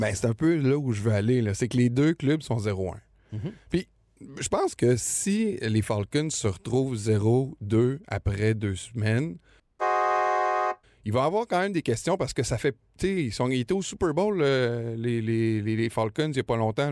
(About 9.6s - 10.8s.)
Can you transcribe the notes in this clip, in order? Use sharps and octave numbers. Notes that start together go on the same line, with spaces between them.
F#4 G#4 C5 D#5